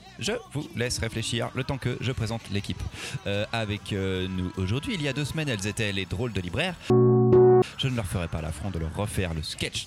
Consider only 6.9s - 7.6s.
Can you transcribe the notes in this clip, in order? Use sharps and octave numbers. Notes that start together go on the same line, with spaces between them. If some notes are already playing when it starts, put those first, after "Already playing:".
Already playing: B2 A3 C#4 F#4
F#4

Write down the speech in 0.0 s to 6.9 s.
Je vous laisse réfléchir le temps que je présente l'équipe. Euh, avec euh, nous aujourd'hui, il y a deux semaines, elles étaient les drôles de libraires.